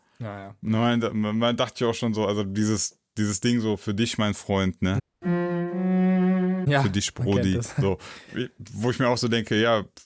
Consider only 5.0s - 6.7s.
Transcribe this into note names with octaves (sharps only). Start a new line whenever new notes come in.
F3
F#3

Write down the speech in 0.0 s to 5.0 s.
Ja, ja. Man, man, man dachte ja auch schon so, also dieses dieses Ding so für dich, mein Freund, ne?